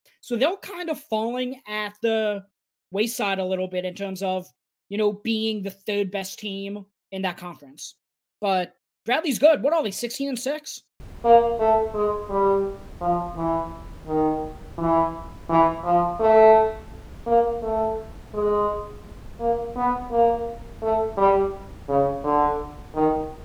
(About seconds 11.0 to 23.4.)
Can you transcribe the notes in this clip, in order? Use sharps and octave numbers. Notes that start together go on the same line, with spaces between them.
A#3
A3
G#3
G3
F3
E3
D#3
E3
E3
F3
A3
A#3
A3
G#3
A#3
B3
A#3
A3
G3
C#3
D3
D#3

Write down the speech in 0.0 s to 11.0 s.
So they're kind of falling at the wayside a little bit in terms of, you know, being the third best team in that conference. But Bradley's good. What are they, 16 and 6?